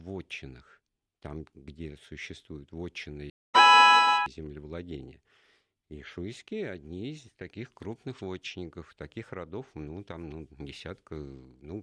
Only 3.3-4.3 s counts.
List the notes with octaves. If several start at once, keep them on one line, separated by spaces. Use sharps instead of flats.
G#5 B5 E6